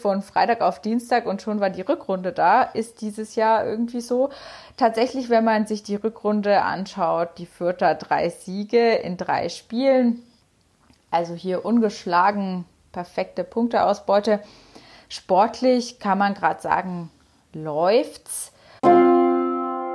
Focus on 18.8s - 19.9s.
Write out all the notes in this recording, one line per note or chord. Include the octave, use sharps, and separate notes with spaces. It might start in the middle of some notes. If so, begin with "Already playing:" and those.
C4 F4 F5